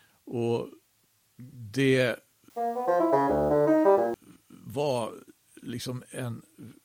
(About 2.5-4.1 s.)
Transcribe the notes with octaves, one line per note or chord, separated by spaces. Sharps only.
A#3
B3
F3
E4
C#3
D2
D3
D#4
G3
A#2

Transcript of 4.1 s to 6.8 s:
var liksom en